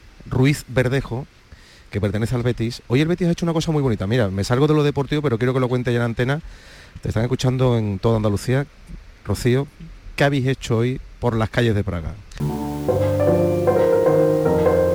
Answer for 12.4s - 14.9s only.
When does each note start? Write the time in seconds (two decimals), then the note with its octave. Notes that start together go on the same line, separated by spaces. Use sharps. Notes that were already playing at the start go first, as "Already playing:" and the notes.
Already playing: D2
12.49 D3
12.88 G2 C5
13.20 D5
13.27 F3 C5
13.67 G#2 C5
13.76 A#4
13.92 A#4
14.06 D#3 C5
14.45 F2 A#4
14.66 C5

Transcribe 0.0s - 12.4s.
Ruiz Verdejo, que pertenece al Betis. Hoy el Betis ha hecho una cosa muy bonita. Mira, me salgo de lo deportivo, pero quiero que lo cuente ya en antena. Te están escuchando en toda Andalucía. Rocío, ¿qué habéis hecho hoy por las calles de Praga?